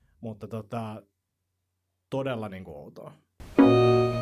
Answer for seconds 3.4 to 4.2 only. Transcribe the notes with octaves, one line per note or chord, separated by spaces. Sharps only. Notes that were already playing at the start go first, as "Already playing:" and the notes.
A#2 A#3 C#4 F#4 B4 D#5